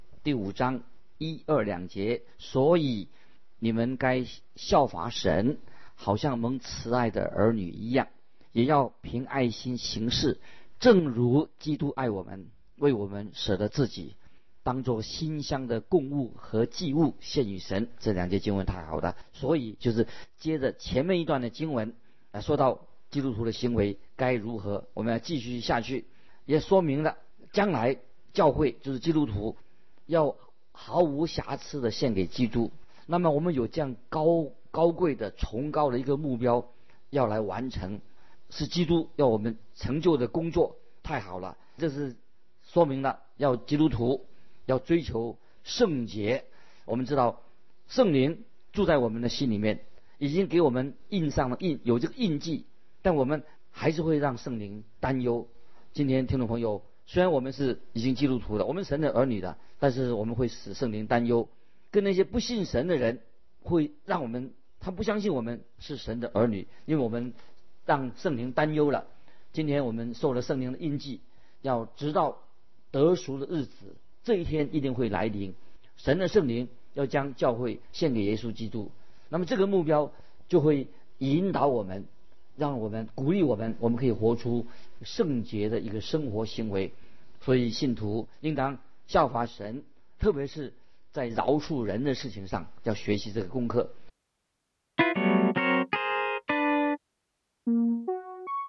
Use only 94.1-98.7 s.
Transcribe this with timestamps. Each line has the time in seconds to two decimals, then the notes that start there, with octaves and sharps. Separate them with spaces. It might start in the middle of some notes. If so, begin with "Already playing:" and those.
94.99 E4 F4 B4
95.15 F#3 G3 A3 B3 C#5
95.56 F#3 C4 A#4 C5 C#5
95.93 G#4 A#4 C5
96.49 D4 B4 D5
97.67 A#3
98.08 F#4
98.47 C#6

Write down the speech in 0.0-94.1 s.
第五章一二两节，所以你们该效法神，好像蒙慈爱的儿女一样，也要凭爱心行事，正如基督爱我们，为我们舍得自己。当做馨香的供物和祭物献与神，这两节经文太好了。所以就是接着前面一段的经文啊，说到基督徒的行为该如何，我们要继续下去，也说明了将来教会就是基督徒要毫无瑕疵的献给基督。那么我们有这样高高贵的崇高的一个目标要来完成，是基督要我们成就的工作，太好了。这是说明了要基督徒。要追求圣洁，我们知道圣灵住在我们的心里面，已经给我们印上了印，有这个印记，但我们还是会让圣灵担忧。今天听众朋友，虽然我们是已经基督徒了，我们神的儿女的，但是我们会使圣灵担忧，跟那些不信神的人，会让我们他不相信我们是神的儿女，因为我们让圣灵担忧了。今天我们受了圣灵的印记，要直到得赎的日子。这一天一定会来临，神的圣灵要将教会献给耶稣基督，那么这个目标就会引导我们，让我们鼓励我们，我们可以活出圣洁的一个生活行为。所以信徒应当效法神，特别是在饶恕人的事情上要学习这个功课，